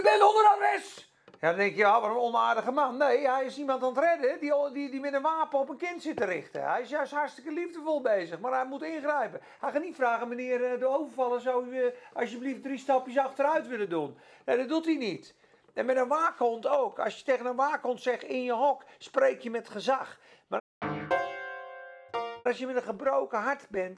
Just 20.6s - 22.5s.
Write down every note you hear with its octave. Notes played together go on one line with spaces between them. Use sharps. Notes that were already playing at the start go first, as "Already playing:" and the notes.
D#2 G#2 D3
G4 C5 C#5 F5 F#5
A#4 F5 D6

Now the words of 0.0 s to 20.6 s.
bent onder arrest! Ja, dan denk je, wat een onaardige man. Nee, hij is iemand aan het redden die, die, die met een wapen op een kind zit te richten. Hij is juist hartstikke liefdevol bezig, maar hij moet ingrijpen. Hij gaat niet vragen, meneer eh, de overvaller, zou u uh, alsjeblieft drie stapjes achteruit willen doen? Nee, dat doet hij niet. En met een waakhond ook. Als je tegen een waakhond zegt in je hok, spreek je met gezag. Maar